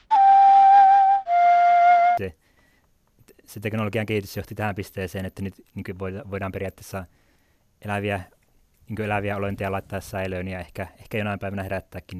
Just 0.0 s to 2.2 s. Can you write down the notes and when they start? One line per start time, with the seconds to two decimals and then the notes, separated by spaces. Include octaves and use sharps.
0.11 A5
0.16 G5
1.27 F5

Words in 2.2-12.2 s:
se, se teknologian kehitys johti tähän pisteeseen, että nyt niin voidaan periaatteessa eläviä, niin eläviä olentoja laittaa säilöön ja ehkä, ehkä jonain päivänä herättääkin